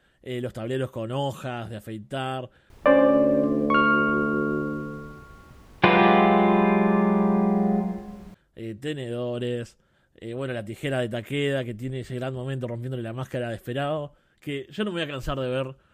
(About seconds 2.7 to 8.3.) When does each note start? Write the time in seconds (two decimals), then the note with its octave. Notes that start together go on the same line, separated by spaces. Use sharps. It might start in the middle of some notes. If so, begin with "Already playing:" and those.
2.86 D2 C#4 C5 D5
3.70 C#6 F6
5.84 F#3 G#3 F4 G4 B4